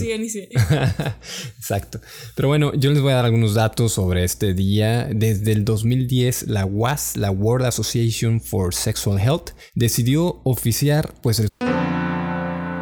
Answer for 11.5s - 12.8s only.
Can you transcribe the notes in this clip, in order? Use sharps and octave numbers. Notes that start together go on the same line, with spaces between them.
B3
F2 D3 F3 C4